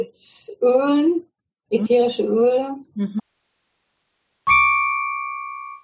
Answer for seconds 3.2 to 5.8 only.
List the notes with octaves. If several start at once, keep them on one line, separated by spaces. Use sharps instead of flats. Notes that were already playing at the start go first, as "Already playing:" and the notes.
C#6 D6 C#7 D7